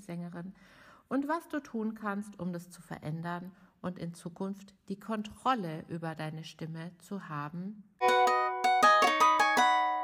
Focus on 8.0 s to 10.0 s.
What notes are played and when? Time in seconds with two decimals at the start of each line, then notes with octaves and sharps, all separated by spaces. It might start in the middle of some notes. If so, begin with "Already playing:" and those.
Already playing: F#4 B4
8.08 F#5
8.27 D#5
8.64 F#5
8.83 D#5 G#5
9.02 F#4 C#5
9.07 D#4
9.20 B5 D#6
9.39 G#5 C#6
9.57 F#5 B5